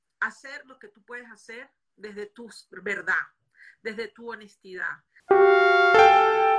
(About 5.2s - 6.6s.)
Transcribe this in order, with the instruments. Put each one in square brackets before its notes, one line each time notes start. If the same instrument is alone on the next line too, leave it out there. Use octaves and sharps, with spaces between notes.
[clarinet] F#4 [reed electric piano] G4 [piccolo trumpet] F5
[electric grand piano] A4 G5 [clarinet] G#5